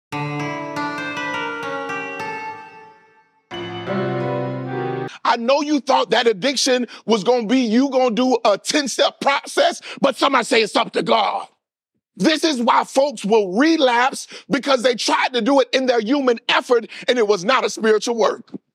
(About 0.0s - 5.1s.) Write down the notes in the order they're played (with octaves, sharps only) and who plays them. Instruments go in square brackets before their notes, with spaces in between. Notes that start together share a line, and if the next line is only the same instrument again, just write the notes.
[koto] D3
E4
D4
C5
B4
A#4
C#4
G4
A4
[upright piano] A1 F3 F#7
[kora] C3 G3 [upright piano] F#3 [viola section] F4 F#4
[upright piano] B4
[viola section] D#3 F#4 G4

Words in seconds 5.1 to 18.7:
I know you thought that addiction was going to be you going to do a 10 step process, but somebody say it's up to God. This is why folks will relapse because they tried to do it in their human effort and it was not a spiritual work.